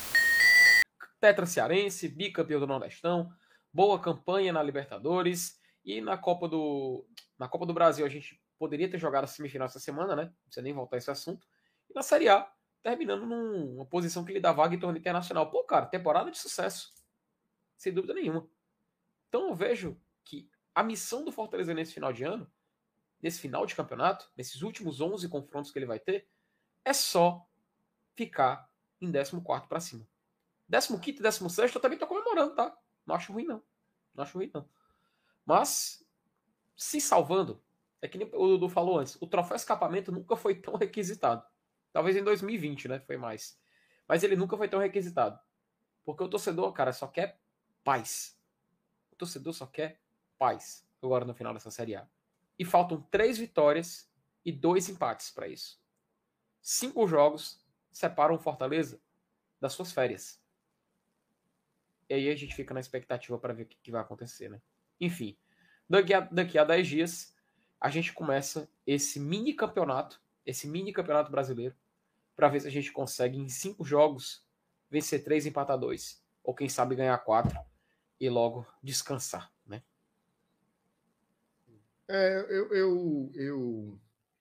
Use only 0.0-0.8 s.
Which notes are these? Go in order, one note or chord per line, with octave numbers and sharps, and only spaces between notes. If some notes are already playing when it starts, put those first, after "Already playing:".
A#6
B6
B6
A#6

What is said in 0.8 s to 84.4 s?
Tetra Cearense, bicampeão do Nordestão, boa campanha na Libertadores e na Copa do na Copa do Brasil a gente poderia ter jogado a semifinal essa semana, né? Não precisa nem voltar a esse assunto. E na Série A, terminando numa posição que lhe dá vaga em torneio internacional. Pô, cara, temporada de sucesso. Sem dúvida nenhuma. Então eu vejo que a missão do Fortaleza nesse final de ano, nesse final de campeonato, nesses últimos 11 confrontos que ele vai ter, é só ficar em 14 para cima. 15 e 16 eu também tô comemorando, tá? Não acho ruim, não. Não acho ruim, não. Mas, se salvando, é que nem o Dudu falou antes, o troféu escapamento nunca foi tão requisitado. Talvez em 2020, né? Foi mais. Mas ele nunca foi tão requisitado. Porque o torcedor, cara, só quer paz. O torcedor só quer paz agora no final dessa Série A. E faltam três vitórias e dois empates para isso. Cinco jogos separam Fortaleza das suas férias. E aí a gente fica na expectativa para ver o que, que, vai acontecer, né? Enfim, daqui a, daqui a 10 dias a gente começa esse mini campeonato, esse mini campeonato brasileiro, para ver se a gente consegue em cinco jogos vencer três, empatar dois, ou quem sabe ganhar quatro e logo descansar, né? É, eu, eu, eu